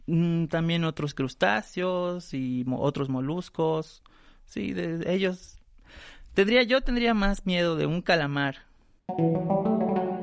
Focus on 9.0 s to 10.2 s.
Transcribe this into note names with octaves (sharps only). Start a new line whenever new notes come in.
F#3
E3
F#3
G3
A3
F#3
G3
F#3